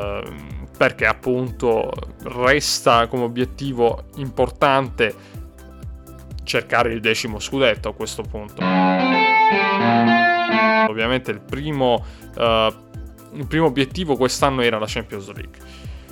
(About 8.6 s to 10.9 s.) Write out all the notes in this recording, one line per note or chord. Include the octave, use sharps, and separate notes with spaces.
F#2
C4
A4
G3
A#2
F4
A3